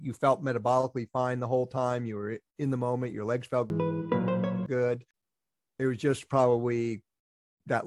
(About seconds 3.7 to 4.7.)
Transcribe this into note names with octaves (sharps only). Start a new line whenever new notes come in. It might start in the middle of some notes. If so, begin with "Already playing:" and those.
Already playing: G#2 E3 G#3
B4
B1 A#2 F#3 A#3 B4
C5
C#5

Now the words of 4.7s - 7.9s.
good it was just probably that